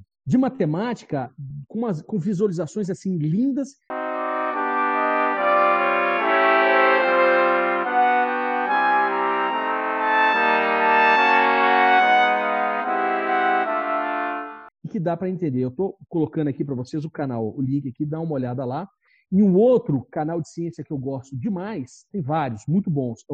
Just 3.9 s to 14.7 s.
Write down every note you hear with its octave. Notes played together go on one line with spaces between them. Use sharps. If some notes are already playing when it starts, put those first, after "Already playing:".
Already playing: C4 D#4 F#4
D5
B3 D4 G4
D#5
G3 C4 F4 D5
C#5
A3 C#4 E4 G4
C5
G3 C4 F4
B3 D4 F#4 F#5
G5
G3 C4 E4 G4 G#5
A#5
A3 C4 D#4
A5
G3 A#3 D#4
A5
A#3 C#4 F#4
F#5
G#3 B3 D#4
F5
G#3 C4 E4 G4 F#5
F#5
A3 D4 F4 E5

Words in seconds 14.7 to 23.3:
e que dá para entender. Eu estou colocando aqui para vocês o canal, o link aqui, dá uma olhada lá. E um outro canal de ciência que eu gosto demais, tem vários, muito bons, é